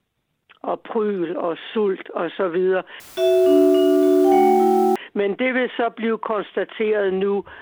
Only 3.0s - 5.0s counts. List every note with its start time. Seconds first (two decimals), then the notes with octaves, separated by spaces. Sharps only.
3.17 F#4 E5
3.46 D4
3.75 D4
4.03 F#4
4.24 G5
4.32 A3 F#5
4.60 E4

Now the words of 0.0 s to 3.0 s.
og pryl og sult og så videre.